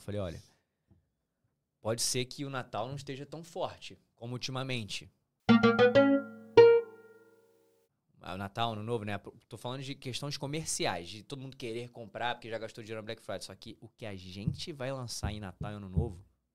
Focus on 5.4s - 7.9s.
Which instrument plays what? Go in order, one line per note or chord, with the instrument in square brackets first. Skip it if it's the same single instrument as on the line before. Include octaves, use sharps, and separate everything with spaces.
[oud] A#3
A#3
B3
C#4
A#4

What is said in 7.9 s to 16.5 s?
Ah, O Natal, Ano Novo, né? Tô falando de questões comerciais, de todo mundo querer comprar porque já gastou dinheiro na Black Friday. Só que o que a gente vai lançar em Natal e Ano Novo,